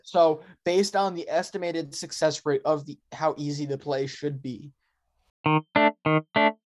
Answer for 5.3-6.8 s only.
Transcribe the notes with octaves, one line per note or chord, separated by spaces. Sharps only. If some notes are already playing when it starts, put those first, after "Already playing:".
D#3
A3 D4
D#3
A3 D4